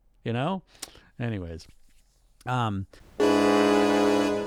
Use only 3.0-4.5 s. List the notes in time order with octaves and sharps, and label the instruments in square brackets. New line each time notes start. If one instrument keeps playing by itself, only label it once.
[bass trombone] G#2 [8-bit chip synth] D4 E4 B4 [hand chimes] G#4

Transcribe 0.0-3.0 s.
You know? Anyways. Um,